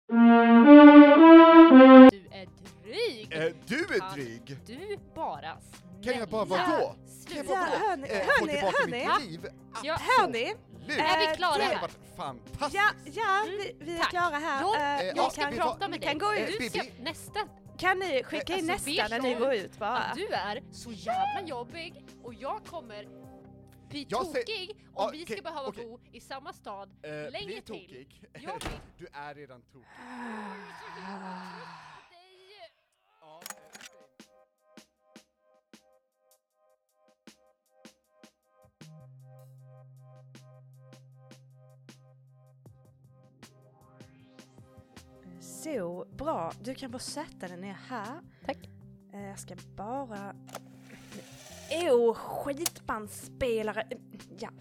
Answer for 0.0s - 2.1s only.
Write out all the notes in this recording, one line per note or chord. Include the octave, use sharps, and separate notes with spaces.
A#3
D4
E4
C4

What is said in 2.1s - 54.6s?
du är dryg! Är du är dryg? Du bara Kan jag bara vadå? Sluta! Ja, hörni, äh, hörni, hörni! Liv? Ja, hörni! nu! Är vi klara här? fantastiskt! Ja, ja vi, vi är klara här. John, uh, jag ska prata med dig. Kan gå ut. Du ska, nästa. Kan ni skicka in alltså, nästa när ni går ut bara? du är så jävla jobbig och jag kommer bli tokig om ah, vi ska behöva okay. bo i samma stad uh, länge till. Jag du är redan tokig. Så, bra. Du kan få sätta dig ner här. Tack. Eh, Jag ska bara... Åh, skitbandspelare! Ja,